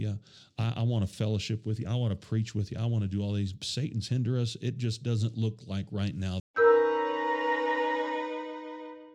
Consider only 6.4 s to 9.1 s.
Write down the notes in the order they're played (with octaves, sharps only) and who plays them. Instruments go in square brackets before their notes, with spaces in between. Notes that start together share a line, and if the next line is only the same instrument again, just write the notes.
[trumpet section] C#4 A#5 [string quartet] D#4 B4 [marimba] A#4 E6 G6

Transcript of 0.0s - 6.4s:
you. I, I want to fellowship with you. I want to preach with you. I want to do all these. Satan's hinder us. It just doesn't look like right now